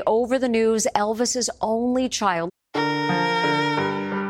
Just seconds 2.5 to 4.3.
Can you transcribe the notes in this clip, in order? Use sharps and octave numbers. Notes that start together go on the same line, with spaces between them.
D3 A#4
F3
D3
G2
G3